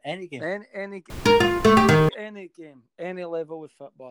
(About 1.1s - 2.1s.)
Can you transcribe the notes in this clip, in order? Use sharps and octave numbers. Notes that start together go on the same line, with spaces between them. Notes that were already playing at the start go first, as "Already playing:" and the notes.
A#4
F4
A3
G4
D#3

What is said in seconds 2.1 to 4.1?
any game, any level of football.